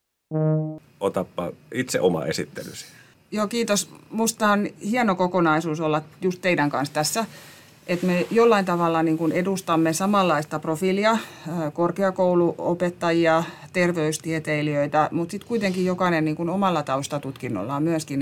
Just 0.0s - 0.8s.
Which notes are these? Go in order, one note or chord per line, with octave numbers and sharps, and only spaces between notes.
D#3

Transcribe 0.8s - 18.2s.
otappa itse oma esittelysi. Joo, kiitos. Musta on hieno kokonaisuus olla just teidän kanssa tässä että me jollain tavalla niin kuin edustamme samanlaista profiilia, korkeakouluopettajia, terveystieteilijöitä, mutta sitten kuitenkin jokainen niin kuin omalla taustatutkinnollaan myöskin.